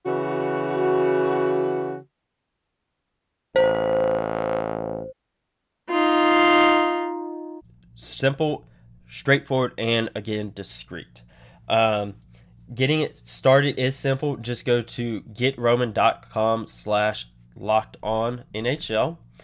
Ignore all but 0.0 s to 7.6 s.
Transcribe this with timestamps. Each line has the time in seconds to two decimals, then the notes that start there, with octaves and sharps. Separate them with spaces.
0.06 C#3 E3 F#4
3.56 A1 C5
5.89 D#4 F4